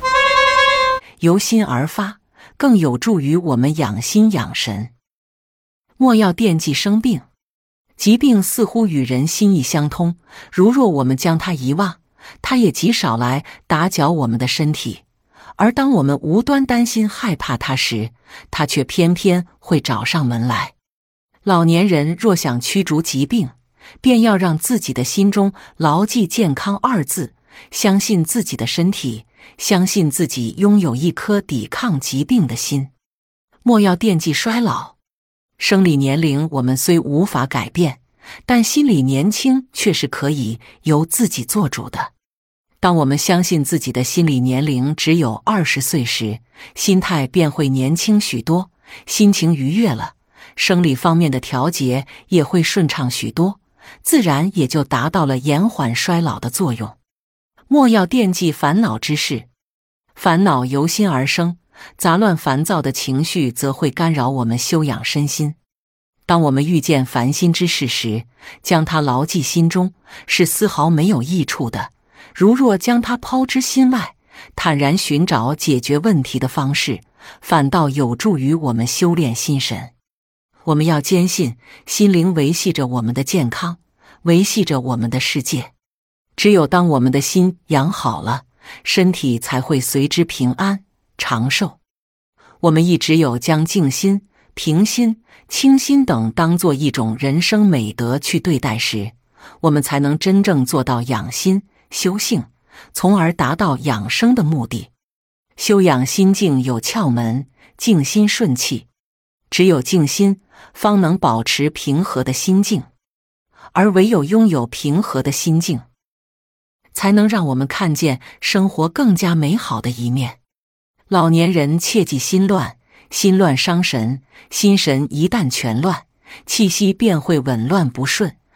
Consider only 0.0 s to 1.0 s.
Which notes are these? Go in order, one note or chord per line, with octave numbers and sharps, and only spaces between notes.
C5
C#5
C5
C#5
C5
C#5
C5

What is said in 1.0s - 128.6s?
由心而发，更有助于我们养心养神。莫要惦记生病。疾病似乎与人心意相通，如若我们将它遗忘，它也极少来打搅我们的身体；而当我们无端担心害怕它时，它却偏偏会找上门来。老年人若想驱逐疾病，便要让自己的心中牢记“健康”二字，相信自己的身体，相信自己拥有一颗抵抗疾病的心。莫要惦记衰老。生理年龄我们虽无法改变，但心理年轻却是可以由自己做主的。当我们相信自己的心理年龄只有二十岁时，心态便会年轻许多，心情愉悦了，生理方面的调节也会顺畅许多，自然也就达到了延缓衰老的作用。莫要惦记烦恼之事，烦恼由心而生。杂乱烦躁的情绪则会干扰我们修养身心。当我们遇见烦心之事时，将它牢记心中是丝毫没有益处的。如若将它抛之心外，坦然寻找解决问题的方式，反倒有助于我们修炼心神。我们要坚信，心灵维系着我们的健康，维系着我们的世界。只有当我们的心养好了，身体才会随之平安长寿。我们亦只有将静心、平心、清心等当做一种人生美德去对待时，我们才能真正做到养心修性，从而达到养生的目的。修养心境有窍门，静心顺气。只有静心，方能保持平和的心境；而唯有拥有平和的心境，才能让我们看见生活更加美好的一面。老年人切忌心乱，心乱伤神，心神一旦全乱，气息便会紊乱不顺，